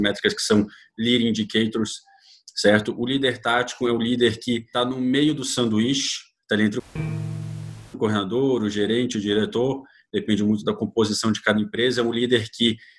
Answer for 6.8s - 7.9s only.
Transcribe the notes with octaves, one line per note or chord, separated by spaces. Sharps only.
A2 D#3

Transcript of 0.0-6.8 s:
métricas que são lead indicators, certo? O líder tático é o líder que está no meio do sanduíche, está ali entre